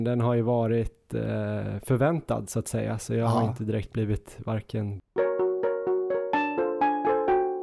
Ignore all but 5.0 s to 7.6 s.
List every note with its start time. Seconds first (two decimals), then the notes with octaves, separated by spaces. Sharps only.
5.16 F#4 A#4 C#5
5.39 F#4
5.63 A#4 C#5
5.87 F#4
6.10 A#4 C#5
6.33 D4 A5
6.58 F4 A4 C5
6.81 D4 G#5
7.05 F4 A4 C5 G#5
7.28 F#4 G5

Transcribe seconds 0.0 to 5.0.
den har ju varit eh, förväntad så att säga, så jag ja. har inte direkt blivit varken